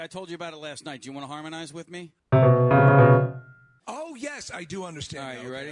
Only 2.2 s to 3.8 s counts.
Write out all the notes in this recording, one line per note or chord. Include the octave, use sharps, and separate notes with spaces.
C3
B2
C#3
C3
C#3
B2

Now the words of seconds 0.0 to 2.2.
I told you about it last night. Do you want to harmonize with me?